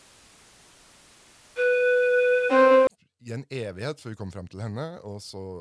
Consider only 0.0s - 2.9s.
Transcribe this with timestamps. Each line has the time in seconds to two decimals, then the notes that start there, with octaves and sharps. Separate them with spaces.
1.57 B4
2.50 C4 C5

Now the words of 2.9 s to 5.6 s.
i en evighet før vi kom fram til henne. Og så